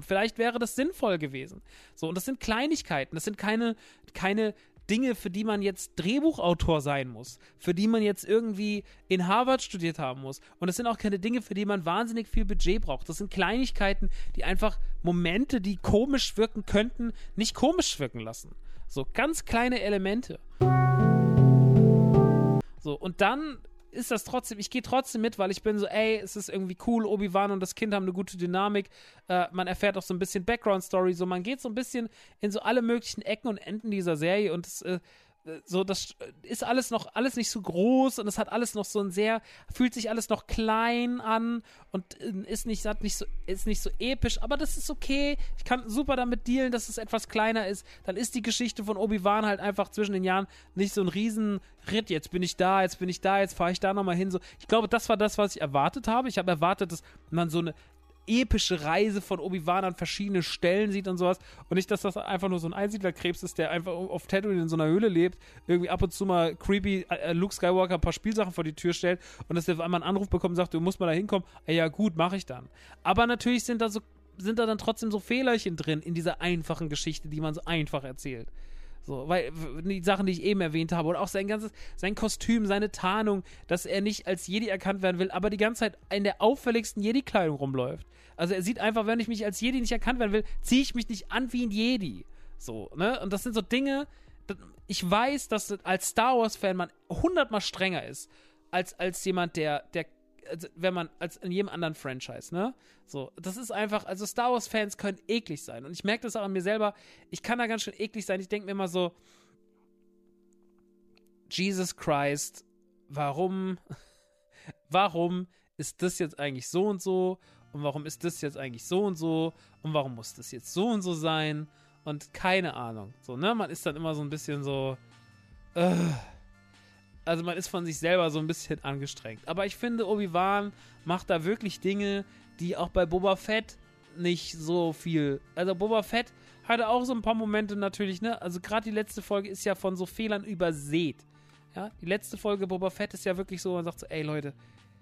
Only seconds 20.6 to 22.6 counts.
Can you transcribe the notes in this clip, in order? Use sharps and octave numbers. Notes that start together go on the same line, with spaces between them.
C3 F#4
E3 A3
C3
E3 A3
D3 G4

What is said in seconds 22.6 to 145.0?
So, und dann ist das trotzdem, ich gehe trotzdem mit, weil ich bin so, ey, es ist irgendwie cool, Obi-Wan und das Kind haben eine gute Dynamik. Äh, man erfährt auch so ein bisschen Background-Story, so man geht so ein bisschen in so alle möglichen Ecken und Enden dieser Serie und es äh, so, das ist alles noch, alles nicht so groß und es hat alles noch so ein sehr, fühlt sich alles noch klein an und äh, ist nicht, hat nicht so, ist nicht so episch, aber das ist okay. Ich kann super damit dealen, dass es etwas kleiner ist. Dann ist die Geschichte von Obi-Wan halt einfach zwischen den Jahren nicht so ein Riesenritt. Jetzt bin ich da, jetzt bin ich da, jetzt fahre ich da nochmal hin. So, ich glaube, das war das, was ich erwartet habe. Ich habe erwartet, dass man so eine, epische Reise von Obi-Wan an verschiedene Stellen sieht und sowas. Und nicht, dass das einfach nur so ein Einsiedlerkrebs ist, der einfach auf Tatooine in so einer Höhle lebt, irgendwie ab und zu mal creepy äh, Luke Skywalker ein paar Spielsachen vor die Tür stellt und dass der einmal einen Anruf bekommt und sagt, du musst mal da hinkommen. Ah, ja, gut, mache ich dann. Aber natürlich sind da so sind da dann trotzdem so Fehlerchen drin in dieser einfachen Geschichte, die man so einfach erzählt. So, weil die Sachen, die ich eben erwähnt habe, oder auch sein ganzes, sein Kostüm, seine Tarnung, dass er nicht als Jedi erkannt werden will, aber die ganze Zeit in der auffälligsten Jedi-Kleidung rumläuft. Also er sieht einfach, wenn ich mich als Jedi nicht erkannt werden will, ziehe ich mich nicht an wie ein Jedi. So, ne? Und das sind so Dinge, ich weiß, dass als Star Wars-Fan man hundertmal strenger ist, als, als jemand, der, der also wenn man als in jedem anderen Franchise, ne? So, das ist einfach, also Star Wars Fans können eklig sein und ich merke das auch an mir selber, ich kann da ganz schön eklig sein. Ich denke mir immer so Jesus Christ, warum warum ist das jetzt eigentlich so und so und warum ist das jetzt eigentlich so und so und warum muss das jetzt so und so sein und keine Ahnung. So, ne? Man ist dann immer so ein bisschen so äh, also man ist von sich selber so ein bisschen angestrengt. Aber ich finde, Obi-Wan macht da wirklich Dinge, die auch bei Boba Fett nicht so viel. Also Boba Fett hatte auch so ein paar Momente natürlich, ne? Also gerade die letzte Folge ist ja von so Fehlern übersät. Ja, die letzte Folge Boba Fett ist ja wirklich so, man sagt so, ey Leute,